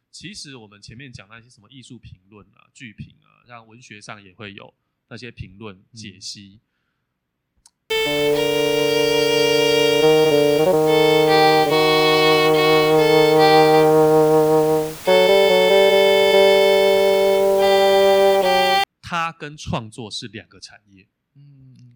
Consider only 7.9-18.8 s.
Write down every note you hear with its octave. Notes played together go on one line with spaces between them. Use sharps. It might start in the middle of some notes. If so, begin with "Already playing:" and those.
Already playing: A4
D3
A#4
D#3
D#3
D3
D#3
F#3
D#3
A4
G4
D3
D#3 F#4
F#4
A4
G4
F#3 A4
G3
F#3
G3
G3
G3
G4
F#3 G4